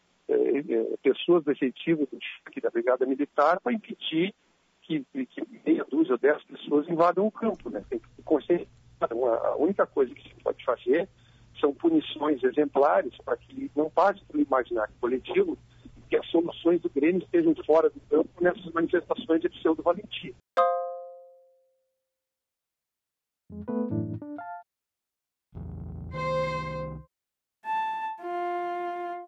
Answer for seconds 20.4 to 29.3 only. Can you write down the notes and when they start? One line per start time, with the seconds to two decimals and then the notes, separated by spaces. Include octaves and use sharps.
20.57 C5 F5 C6 D#6
23.50 F2 G#3
23.68 A3 B3 B4
23.90 F#2 A2 E3 D4 E4
24.22 D4
24.38 F5 A5
25.54 A#1 E2
26.13 C2 D#3 C5
27.66 A5
28.22 F4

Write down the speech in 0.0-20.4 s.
é, é, pessoas do efetivo da Brigada Militar para impedir que, que meia dúzia ou dez pessoas invadam o campo, né? Tem que conseguir a única coisa que se pode fazer são punições exemplares para que não passe pelo imaginário coletivo que as soluções do Grêmio estejam fora do campo nessas manifestações de pseudo-valentia.